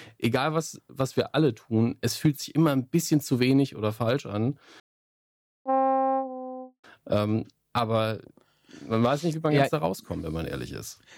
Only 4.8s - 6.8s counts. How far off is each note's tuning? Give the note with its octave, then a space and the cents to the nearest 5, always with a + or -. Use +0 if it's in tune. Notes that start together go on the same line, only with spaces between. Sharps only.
C4 +30
C4 -35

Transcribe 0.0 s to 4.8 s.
egal, was, was wir alle tun, es fühlt sich immer ein bisschen zu wenig oder falsch an.